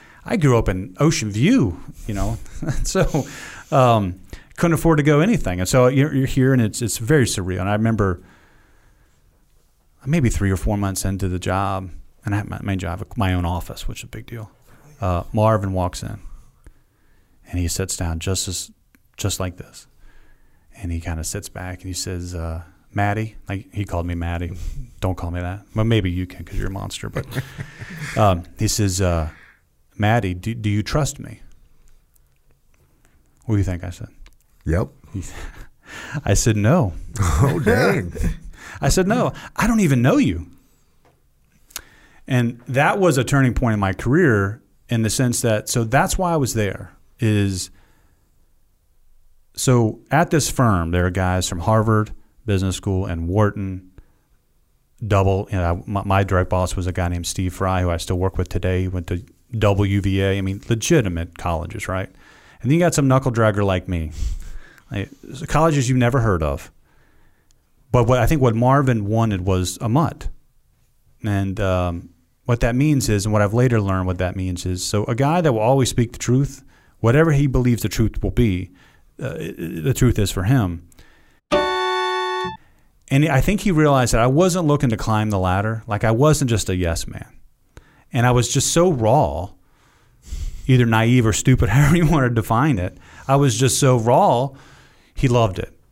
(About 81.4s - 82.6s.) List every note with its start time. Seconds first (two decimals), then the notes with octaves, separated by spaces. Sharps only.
81.52 D4 D#4 F#4 G4 A5